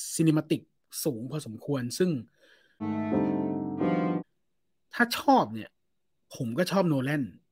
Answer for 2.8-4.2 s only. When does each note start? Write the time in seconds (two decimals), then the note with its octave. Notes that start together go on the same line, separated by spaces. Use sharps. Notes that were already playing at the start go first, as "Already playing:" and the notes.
Already playing: G#2 D#3 G#3 A3
3.12 D3 G3 C4 D#4
3.80 D#3 F3 G3 B3 D4 F#4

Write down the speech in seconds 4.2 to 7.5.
ถ้าชอบเนี่ยผมก็ชอบโนแลน